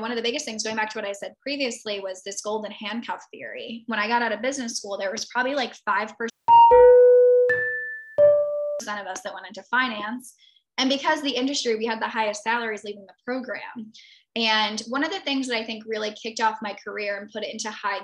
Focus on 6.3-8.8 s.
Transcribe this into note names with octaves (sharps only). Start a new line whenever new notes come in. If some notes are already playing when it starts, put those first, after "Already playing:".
A#5
B4
A6
D5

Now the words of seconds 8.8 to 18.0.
of us that went into finance and because the industry, we had the highest salaries leaving the program. And one of the things that I think really kicked off my career and put it into high